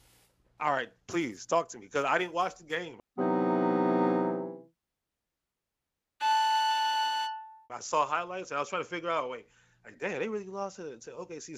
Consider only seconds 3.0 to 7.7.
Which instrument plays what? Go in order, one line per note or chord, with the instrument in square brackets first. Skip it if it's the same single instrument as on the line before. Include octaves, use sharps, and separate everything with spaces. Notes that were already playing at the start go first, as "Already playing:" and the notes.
[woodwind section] C3 E3 F#3 B3 D#4
[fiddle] A5 F#6